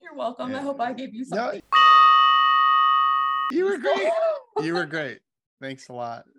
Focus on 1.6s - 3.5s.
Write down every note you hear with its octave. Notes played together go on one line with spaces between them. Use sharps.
C#6 D#6 A#6 F#7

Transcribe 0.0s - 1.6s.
You're welcome. And I hope I gave you something.